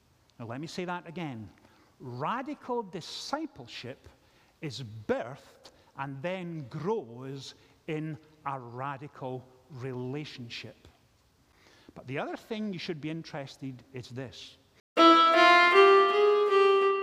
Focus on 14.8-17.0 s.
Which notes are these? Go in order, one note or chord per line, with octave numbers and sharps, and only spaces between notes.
E4
F4
G4
G#4
G4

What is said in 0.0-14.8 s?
Now, let me say that again. Radical discipleship is birthed and then grows in a radical relationship. But the other thing you should be interested is this.